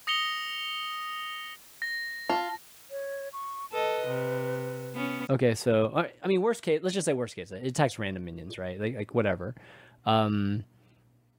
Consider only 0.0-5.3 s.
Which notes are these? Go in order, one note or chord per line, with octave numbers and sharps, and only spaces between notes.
D#6 A#6 C#7 F7 G7
A#6
F4 A5
C#5
C#6
A4 B4 D#5
C3
B3 C#4